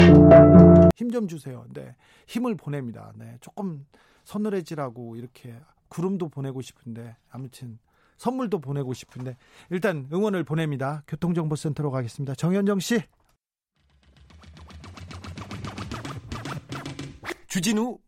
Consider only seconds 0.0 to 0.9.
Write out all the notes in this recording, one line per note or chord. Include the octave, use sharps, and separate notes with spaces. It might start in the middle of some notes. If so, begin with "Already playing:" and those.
Already playing: F2 E5
D3
D3 E5
F2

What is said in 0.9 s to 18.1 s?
힘좀 주세요. 네. 힘을 보냅니다. 네. 조금 서늘해지라고 이렇게 구름도 보내고 싶은데 아무튼 선물도 보내고 싶은데 일단 응원을 보냅니다. 교통정보센터로 가겠습니다. 정현정 씨. 주진우